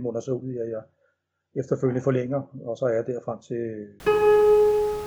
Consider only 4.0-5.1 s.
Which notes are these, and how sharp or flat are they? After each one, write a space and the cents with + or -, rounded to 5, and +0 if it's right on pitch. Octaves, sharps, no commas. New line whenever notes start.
G#4 +25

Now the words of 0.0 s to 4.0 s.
munder så ud i, at jeg efterfølgende forlænger, og så er jeg der frem til